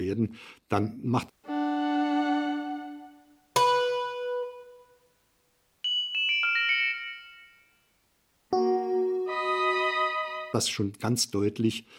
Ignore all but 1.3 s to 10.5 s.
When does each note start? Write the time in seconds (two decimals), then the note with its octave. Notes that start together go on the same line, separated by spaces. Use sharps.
1.46 D4 F#5
3.56 B4
5.84 F#7
6.15 E7
6.29 D7
6.43 F6
6.55 A#6
6.69 C#7
6.80 C#7
8.53 A#3 F#4
9.28 D#5 B5 D#6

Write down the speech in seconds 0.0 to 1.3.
werden, dann macht